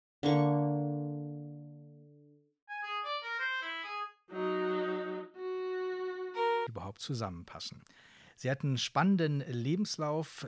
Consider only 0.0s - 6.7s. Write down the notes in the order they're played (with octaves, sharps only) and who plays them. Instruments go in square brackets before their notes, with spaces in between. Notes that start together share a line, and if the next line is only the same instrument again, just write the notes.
[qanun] D3 A#3 C#6
[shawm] G#5
G#4
D5
A#4
C5
E4
G#4
[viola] F#3 D#4
[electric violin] F#4
[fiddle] A#4